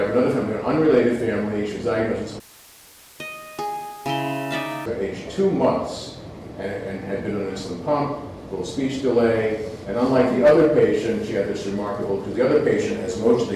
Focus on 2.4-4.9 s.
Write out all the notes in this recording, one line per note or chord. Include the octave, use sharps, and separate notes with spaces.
D#5
G#4
C#3 E4 C6
D#4 D5 E5 F5